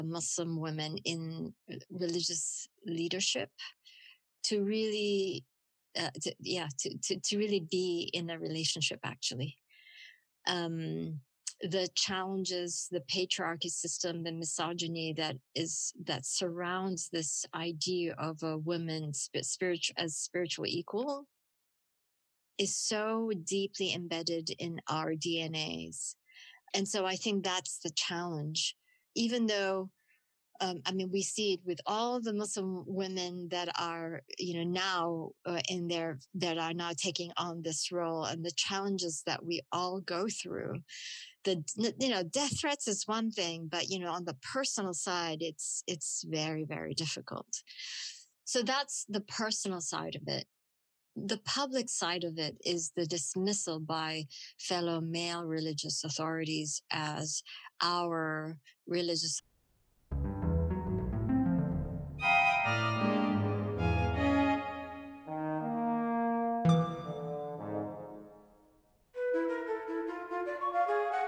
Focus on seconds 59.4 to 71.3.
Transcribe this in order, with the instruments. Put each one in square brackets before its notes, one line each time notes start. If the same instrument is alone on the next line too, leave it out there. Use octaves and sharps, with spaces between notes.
[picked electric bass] C#2
G2
E2
F#3
G#1
B1
A2
C4
F3
D3
D#1
[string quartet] E5 F5 G5 A#5 B5 D#6
A2 D5 D#6 F6 A#6
G#3 A#3 D4 G4
E2 G#2
E2 G#2 F5 G#5
C#4 G#4 D#5
[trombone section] D#3
A#3
[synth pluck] E3 D6
[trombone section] D3
F2 G#2
[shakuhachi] B4
E4
A#4
A4
E4
F4
F4
D5
C#6
F5
G#4
F#5